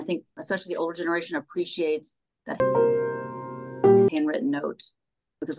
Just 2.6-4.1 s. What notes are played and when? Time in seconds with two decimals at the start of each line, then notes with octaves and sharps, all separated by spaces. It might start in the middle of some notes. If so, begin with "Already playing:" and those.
Already playing: C3 G3 C5
2.75 A#4
3.84 A#2 G3 G4